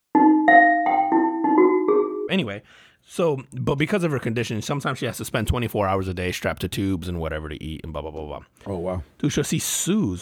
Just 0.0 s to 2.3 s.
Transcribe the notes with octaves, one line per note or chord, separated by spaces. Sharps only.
D#4
F5
G5
E4
D#4
F#4
G#4